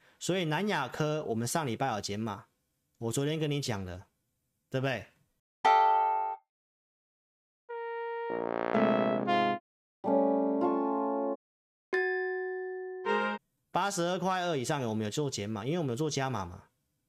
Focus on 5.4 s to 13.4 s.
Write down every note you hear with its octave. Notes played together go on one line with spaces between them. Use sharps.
G4 A4 D#5 F5
A#4
A#1
C3 G#3 A3 E5
G#2 F4
G3 A3 C#4
F4 A5 C#6
F#4 A6
G#3 A#4 C5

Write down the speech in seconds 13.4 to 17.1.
八十二块二以上的我们有做减码，因为我们有做加码嘛。